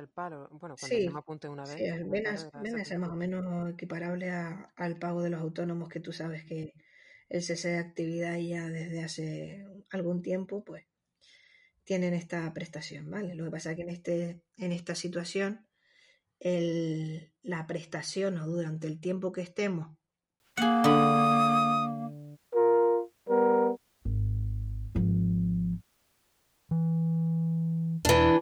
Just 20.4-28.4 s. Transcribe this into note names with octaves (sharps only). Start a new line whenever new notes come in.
A#3 G#4 F#5
D3 B5 D#6
F4 A#4
G3 B3 A#4
G#1
G#1 F3
E3
E2 B2 E3 D4